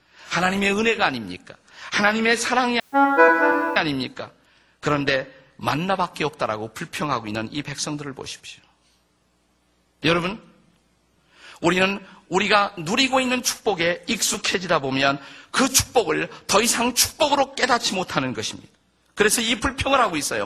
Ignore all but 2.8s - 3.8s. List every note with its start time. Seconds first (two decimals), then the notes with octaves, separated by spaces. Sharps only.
2.94 C#4
3.17 E4 B4
3.41 D4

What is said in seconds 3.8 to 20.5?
아닙니까? 그런데 만나밖에 없다라고 불평하고 있는 이 백성들을 보십시오. 여러분, 우리는 우리가 누리고 있는 축복에 익숙해지다 보면 그 축복을 더 이상 축복으로 깨닫지 못하는 것입니다. 그래서 이 불평을 하고 있어요.